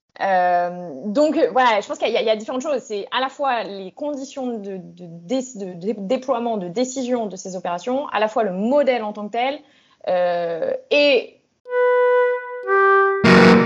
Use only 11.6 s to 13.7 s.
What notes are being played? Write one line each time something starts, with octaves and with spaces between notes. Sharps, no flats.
B4
G4
E3 F#3 A#3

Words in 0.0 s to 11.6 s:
Euh, donc voilà, je pense qu'il y, a différentes choses. C'est à la fois les conditions de, déploiement, de décision de ces opérations, à la fois le modèle en tant que tel, euh, et